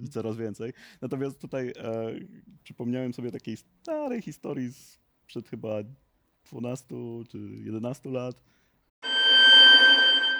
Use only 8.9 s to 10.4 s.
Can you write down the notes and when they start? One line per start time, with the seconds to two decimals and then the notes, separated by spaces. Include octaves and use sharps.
9.10 G6